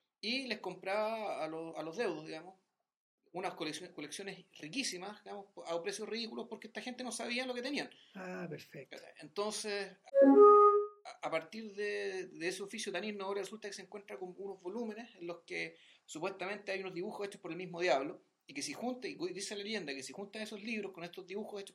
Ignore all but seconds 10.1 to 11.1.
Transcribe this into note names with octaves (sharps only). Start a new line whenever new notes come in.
C#5
C#4
G#4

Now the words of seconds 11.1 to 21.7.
a, a partir de, de ese oficio tan innovador, resulta que se encuentra con unos volúmenes en los que supuestamente hay unos dibujos hechos por el mismo diablo, y que si junta, y dice la leyenda, que si junta esos libros con estos dibujos hechos